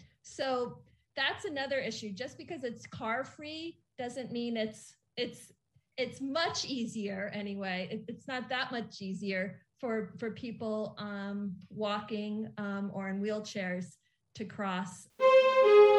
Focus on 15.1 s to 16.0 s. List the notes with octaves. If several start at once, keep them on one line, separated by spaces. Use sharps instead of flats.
C5
G#4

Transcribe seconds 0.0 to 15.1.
So that's another issue. Just because it's car free doesn't mean it's it's it's much easier anyway. It, it's not that much easier for for people um, walking um, or in wheelchairs to cross.